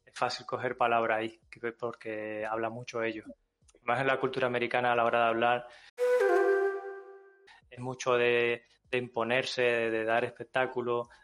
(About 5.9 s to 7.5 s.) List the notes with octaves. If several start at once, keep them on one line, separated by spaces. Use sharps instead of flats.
B4
G4
F4
G4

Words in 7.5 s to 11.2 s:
es mucho de, imponerse, de, dar espectáculo,